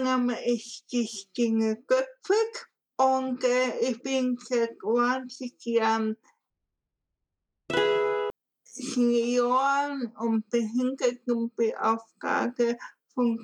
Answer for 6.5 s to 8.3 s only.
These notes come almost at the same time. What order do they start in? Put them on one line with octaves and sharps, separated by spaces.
E5 B4 G#4